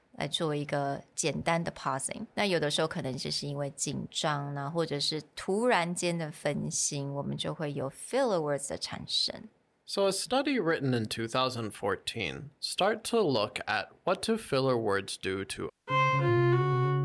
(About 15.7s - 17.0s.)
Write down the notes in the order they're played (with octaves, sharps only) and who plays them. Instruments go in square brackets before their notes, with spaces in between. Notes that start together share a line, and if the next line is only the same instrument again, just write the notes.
[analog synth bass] C#3 [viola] C5
[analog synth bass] C#3
[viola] F4
[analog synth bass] A#2
C3
[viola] F#4
[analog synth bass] C#3
C3
C#3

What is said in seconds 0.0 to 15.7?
来做一个简单的 pausing，那有的时候可能只是因为紧张呢，或者是突然间的分心，我们就会有 filler words 的产生。So, a study written in 2014 started to look at what do filler words do to